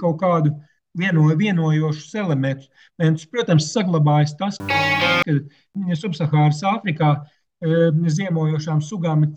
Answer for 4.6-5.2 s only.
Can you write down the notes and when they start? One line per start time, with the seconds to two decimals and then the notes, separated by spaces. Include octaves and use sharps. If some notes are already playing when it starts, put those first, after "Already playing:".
Already playing: G2
4.70 D#3 C#4
5.01 F3 C4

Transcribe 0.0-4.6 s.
kaut kādu vieno, vienojošus elementus. Protams, saglabājas tas,